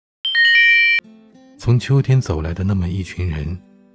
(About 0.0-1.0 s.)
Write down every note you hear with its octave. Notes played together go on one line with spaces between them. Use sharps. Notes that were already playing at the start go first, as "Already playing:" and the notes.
G7
A#6
F#7
D7